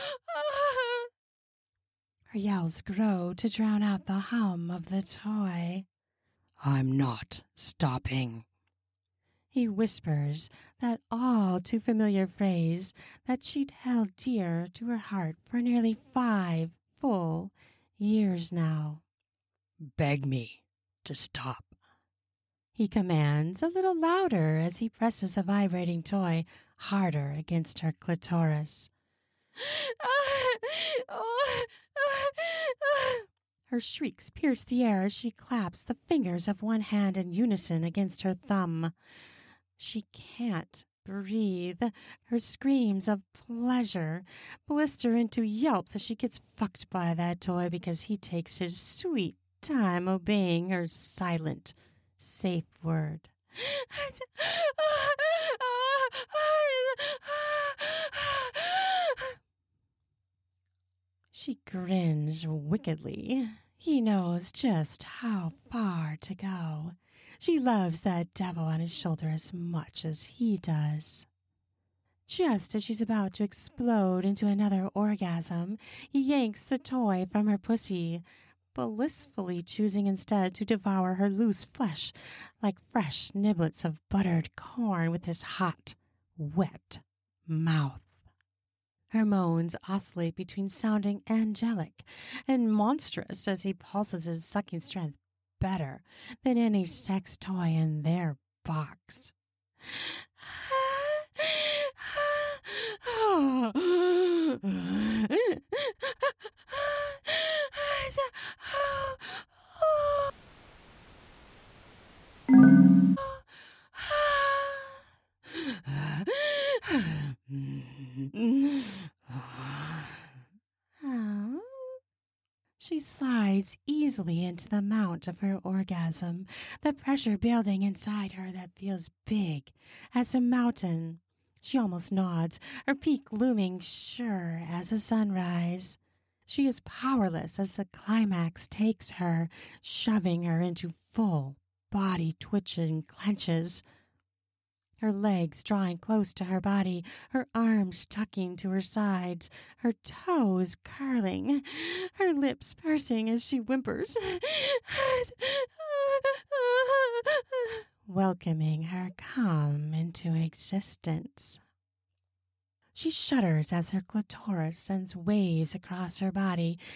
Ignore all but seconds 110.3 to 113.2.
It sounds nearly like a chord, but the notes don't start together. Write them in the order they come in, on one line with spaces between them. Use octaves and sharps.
C4 G#3 D3 F#3 C#4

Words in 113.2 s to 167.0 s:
Easily into the mount of her orgasm, the pressure building inside her that feels big as a mountain. She almost nods, her peak looming sure as a sunrise. She is powerless as the climax takes her, shoving her into full body twitching clenches. Her legs drawing close to her body, her arms tucking to her sides, her toes curling, her lips pursing as she whimpers, welcoming her come into existence. She shudders as her clitoris sends waves across her body